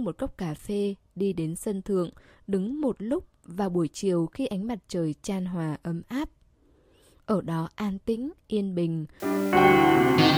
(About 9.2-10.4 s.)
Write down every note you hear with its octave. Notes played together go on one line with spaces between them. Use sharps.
G3 D4
D2 G3 F#4 G5
E3
C3
D#3